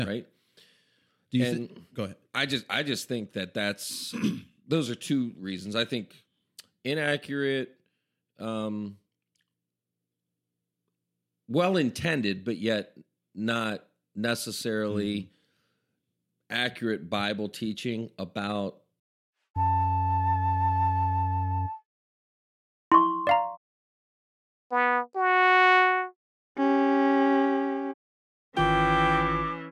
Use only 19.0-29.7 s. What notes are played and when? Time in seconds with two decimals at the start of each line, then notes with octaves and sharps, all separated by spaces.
19.56 F#2 A5
22.92 E4 C6 C#6
23.27 D5 F5 A#5
24.71 B3
25.16 F#4
26.58 C#4 G4
28.57 G#1 D#3 E3 C#4 F4 G5 D6